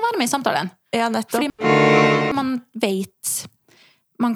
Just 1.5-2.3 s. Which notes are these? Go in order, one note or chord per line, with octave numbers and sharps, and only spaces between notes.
D3 D#3 A3 F4 F#4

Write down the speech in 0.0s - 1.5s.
være med i samtalen. Ja. Fordi